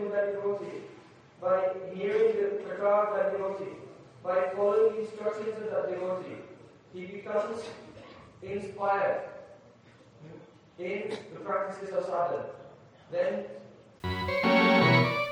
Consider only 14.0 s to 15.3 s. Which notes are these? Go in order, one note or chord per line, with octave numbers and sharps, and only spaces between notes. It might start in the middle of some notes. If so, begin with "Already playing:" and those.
F#2 B5
C5 C#5
F#3 G3 A3 A#3 C#4 C#5
B2 E3 A#4 C#5 B5 C#6
D5